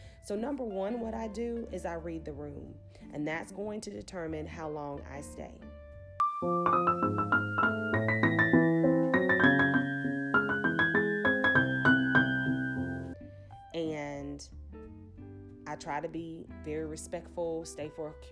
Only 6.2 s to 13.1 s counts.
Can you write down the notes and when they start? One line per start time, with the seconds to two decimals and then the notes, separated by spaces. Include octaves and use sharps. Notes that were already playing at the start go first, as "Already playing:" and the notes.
Already playing: D6
6.42 F3
6.66 D6
6.73 F3 D#6
6.87 E6
7.02 G#2 E6
7.18 E6
7.32 G#2 F6
7.58 E6
7.62 A3 F6
7.93 A2 A#6
8.08 B6
8.23 E3 A#6
8.39 A6
8.53 E3
8.84 C4
9.14 F#3 A#6
9.29 A6
9.40 G6
9.43 C#3 G#6
9.59 G#6
9.74 C#3 G6
10.04 C#3
10.34 G#3 F6
10.49 F#6
10.64 E3 G6
10.79 G#6
10.94 G#3 A6
11.24 C4 G#6
11.44 G#6
11.55 C2 G6
11.85 C2 F#6
12.15 C2 G6
12.46 C2
12.76 F2